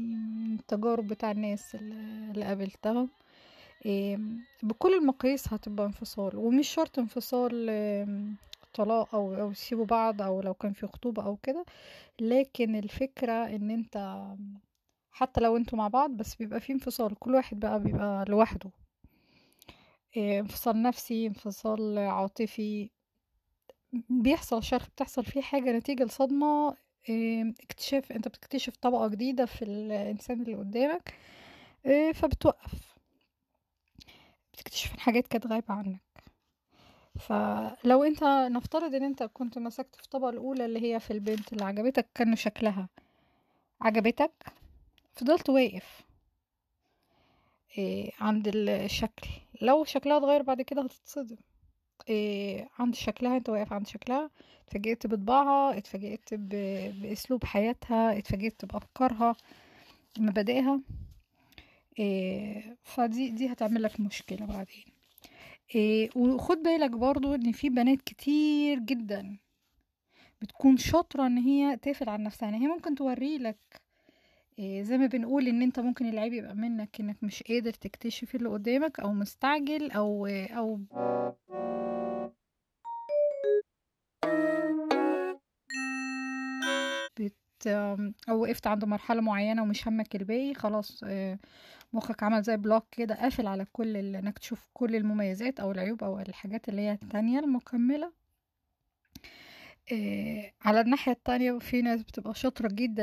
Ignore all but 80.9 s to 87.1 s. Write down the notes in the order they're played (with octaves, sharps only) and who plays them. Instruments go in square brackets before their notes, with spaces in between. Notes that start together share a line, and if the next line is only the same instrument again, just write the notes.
[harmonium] B2 G3 B3 C#4
D#2 F3 G3 F#4
[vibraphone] A#5
D5
C#5
G#4
[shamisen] E3 [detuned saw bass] D#4 [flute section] E4 D#5
[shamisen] C#4 B4 [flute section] F#4 C#5 G#5
[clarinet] C4 [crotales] A#6 E7
[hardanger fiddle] E4 C#5 [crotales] F#6 G6 G7